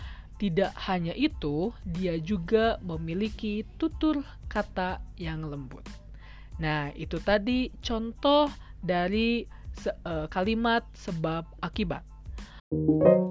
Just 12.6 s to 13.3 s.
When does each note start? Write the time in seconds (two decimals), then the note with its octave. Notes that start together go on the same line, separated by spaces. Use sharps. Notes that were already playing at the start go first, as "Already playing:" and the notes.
12.71 D#2
12.88 D#3
13.01 C#5
13.04 F#3 C5 D#5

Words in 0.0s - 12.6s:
Tidak hanya itu, dia juga memiliki tutur kata yang lembut. Nah, itu tadi contoh dari se uh, kalimat sebab akibat.